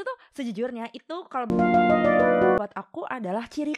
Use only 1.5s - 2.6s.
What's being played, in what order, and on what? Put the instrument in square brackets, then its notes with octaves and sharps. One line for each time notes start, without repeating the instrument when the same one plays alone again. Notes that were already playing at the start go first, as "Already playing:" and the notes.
Already playing: [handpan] F#3 A#3 D4 F4
F5
F5
D#5
D5
B4
F#4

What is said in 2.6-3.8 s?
buat aku adalah ciri